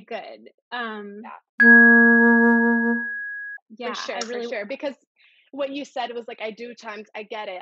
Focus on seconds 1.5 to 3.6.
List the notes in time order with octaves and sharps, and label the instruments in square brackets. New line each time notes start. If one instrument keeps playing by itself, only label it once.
[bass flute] A#3 [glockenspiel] G#6